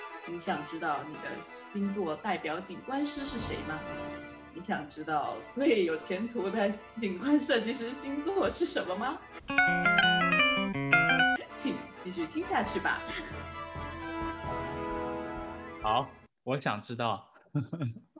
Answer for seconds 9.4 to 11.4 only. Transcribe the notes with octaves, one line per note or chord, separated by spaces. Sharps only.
C#4
F#5
F3
G#3 F5
G5
F3 F#5
C#4 E5
D#5
C4 D5
G3
C#3
E3 F5
C4 G5
F#5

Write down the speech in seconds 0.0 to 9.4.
你想知道你的星座代表景观师是谁吗？你想知道最有前途的景观设计师星座是什么吗？